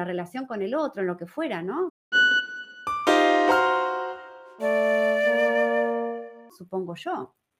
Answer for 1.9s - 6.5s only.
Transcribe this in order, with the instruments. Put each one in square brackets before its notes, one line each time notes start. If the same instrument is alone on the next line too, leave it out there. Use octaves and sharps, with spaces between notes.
[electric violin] F#6
[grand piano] D6
D#4 F4 G4 C5 F5
F#4 C5 A#5 C6 F6
[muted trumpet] A3 [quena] D5
[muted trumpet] A#3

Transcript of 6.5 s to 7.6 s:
Supongo yo.